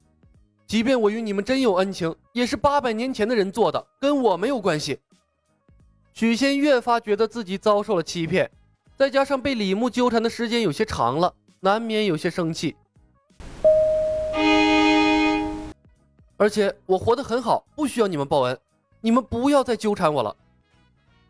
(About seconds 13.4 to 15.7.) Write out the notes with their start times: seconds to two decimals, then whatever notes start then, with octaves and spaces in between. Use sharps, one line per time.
13.64 D#5
14.35 D#4 G#4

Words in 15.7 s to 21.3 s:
而且我活得很好，不需要你们报恩，你们不要再纠缠我了。